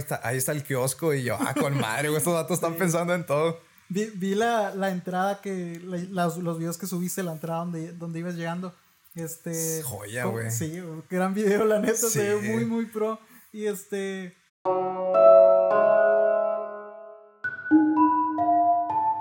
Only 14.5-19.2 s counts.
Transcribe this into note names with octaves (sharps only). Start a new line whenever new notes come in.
F#3
E5
G#3
F#6
D#4
B5
F5
A5